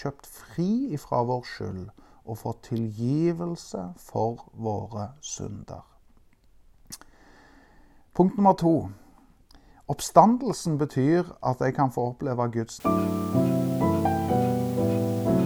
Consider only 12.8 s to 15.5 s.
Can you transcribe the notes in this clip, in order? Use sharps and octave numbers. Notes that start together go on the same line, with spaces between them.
G2 F#3 A3 E4 D6
C3 F#3 C4 E4
F#2 E3 A3 E4 B5
G5
B2 G3 B3 F#5
A2 G3 B3
C3 F#3 A3 C4 E4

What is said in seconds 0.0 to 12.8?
kjøpt fri ifra vår skyld og få tilgivelse for våre synder. Punkt nummer to. Oppstandelsen betyr at jeg kan få oppleve Guds